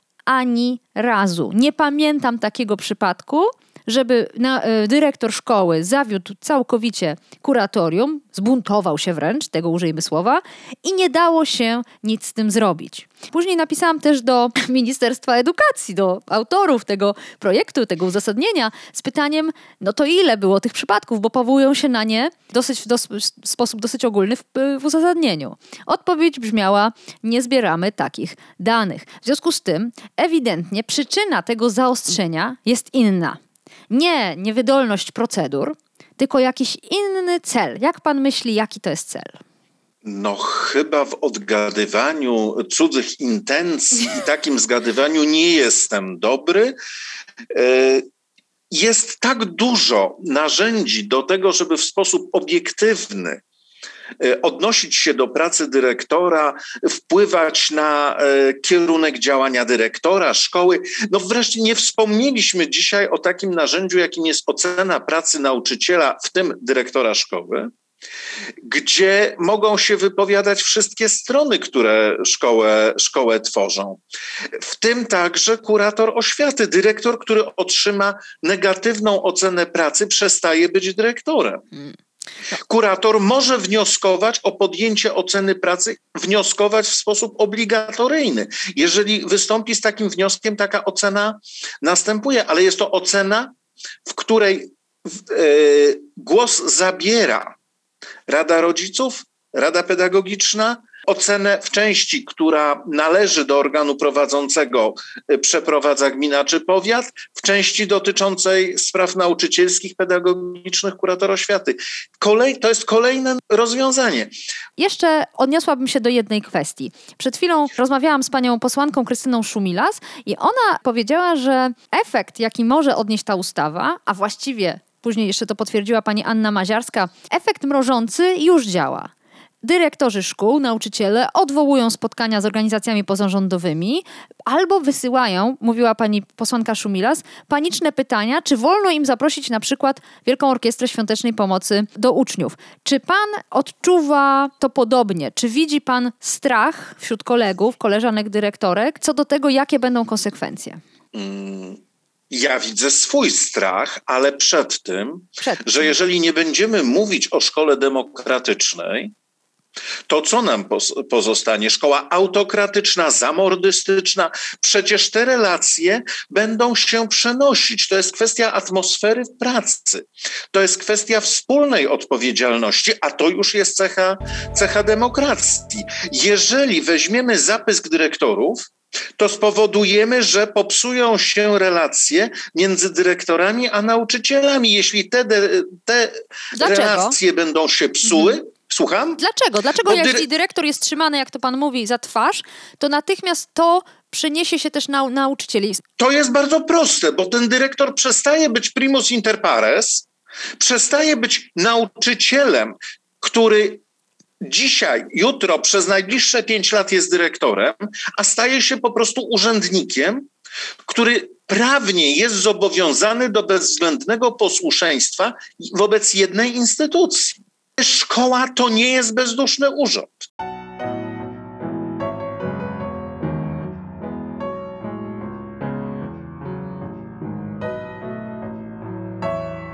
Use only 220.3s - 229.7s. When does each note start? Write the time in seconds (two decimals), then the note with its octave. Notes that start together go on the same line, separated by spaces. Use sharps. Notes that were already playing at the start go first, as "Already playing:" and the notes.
220.39 B1 F#5 A5
220.79 A2 F#3 B3 D#5 F#5
221.20 B1
221.60 A2 E3 G#3 B3
222.00 G#1 C#5 E5
222.20 C#5
222.40 F#2 C#3 G#3 B4
222.60 B4
222.80 E1 C#5
223.20 D#2 D#3 G#3 B3
223.60 F#2
224.00 E3 G#3 B3
224.40 B1 C#5
224.81 A2 G#3
225.21 C#2
225.61 C#3 G#3 B3
226.01 E2
226.41 C#3 F#3
226.81 A1
227.21 G#2 D#3
227.61 B1 B4 D#5
228.01 B2 A3
228.42 A1
228.82 A2 F#3
229.22 E2 C#5 E5